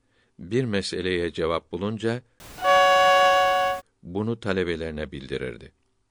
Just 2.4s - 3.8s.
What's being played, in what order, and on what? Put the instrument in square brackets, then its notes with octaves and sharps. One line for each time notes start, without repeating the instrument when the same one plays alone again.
[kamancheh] C#5 F#5